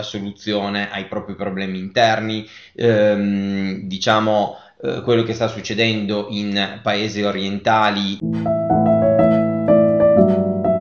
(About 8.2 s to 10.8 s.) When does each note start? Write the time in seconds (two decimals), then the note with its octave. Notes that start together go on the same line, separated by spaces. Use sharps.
8.21 A2 E3
8.46 E5
8.70 A2 E3 F#5
8.86 E5
9.02 C#5
9.19 A2 E3 E5
9.68 A2 E3 D5
10.00 D5
10.16 G2 F#3 E5
10.64 F#3 E5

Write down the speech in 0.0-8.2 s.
soluzione ai propri problemi interni, ehm, diciamo eh, quello che sta succedendo in paesi orientali